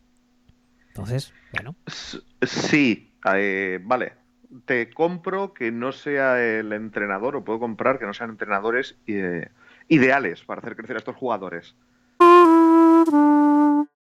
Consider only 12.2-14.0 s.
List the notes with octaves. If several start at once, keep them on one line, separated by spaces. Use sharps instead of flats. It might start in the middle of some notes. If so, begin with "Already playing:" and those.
Already playing: F4
E4
E4
D4